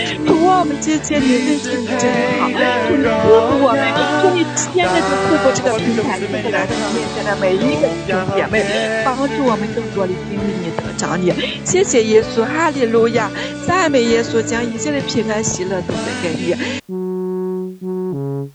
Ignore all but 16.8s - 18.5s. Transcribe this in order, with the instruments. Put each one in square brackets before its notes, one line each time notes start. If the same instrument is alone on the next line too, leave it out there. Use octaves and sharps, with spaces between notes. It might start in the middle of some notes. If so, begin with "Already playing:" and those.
[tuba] F#3
F#3
C#3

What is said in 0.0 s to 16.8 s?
主啊，我们谢谢你，认识你真好，祝你祝福我们，祝你天天就。透过这个平台，就是来到我面前的每一个弟兄姐妹，帮助我们更多的经历你、得着你。谢谢耶稣，哈利路亚，赞美耶稣，将一切的平安喜乐都在给你。